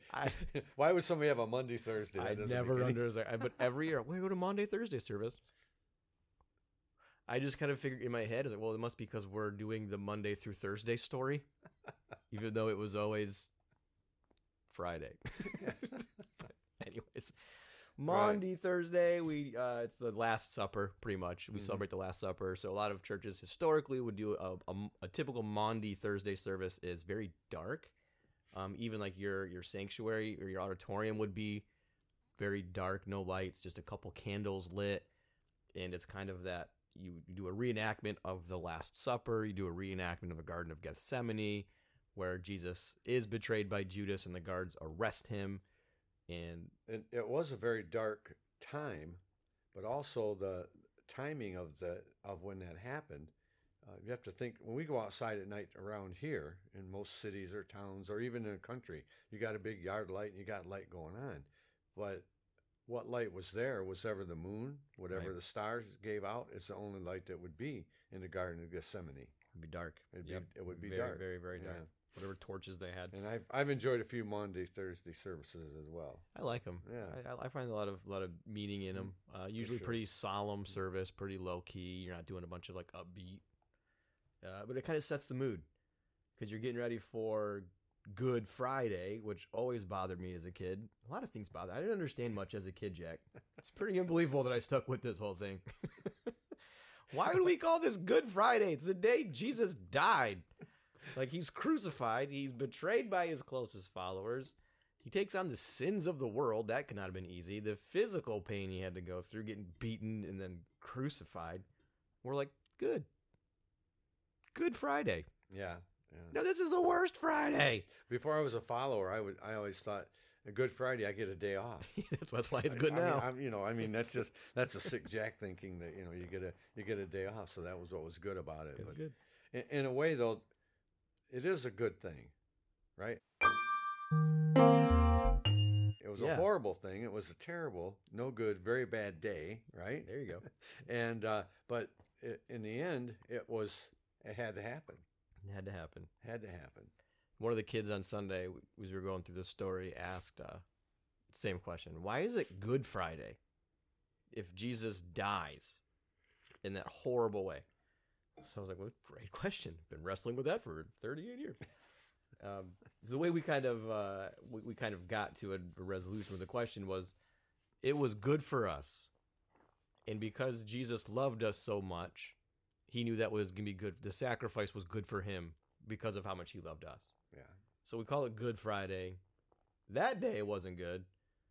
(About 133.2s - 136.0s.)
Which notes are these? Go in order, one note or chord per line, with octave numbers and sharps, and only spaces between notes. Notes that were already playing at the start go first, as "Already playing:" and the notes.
D6 G6 D7
D#3
A#3 C4
D#2
F1
G#2 F7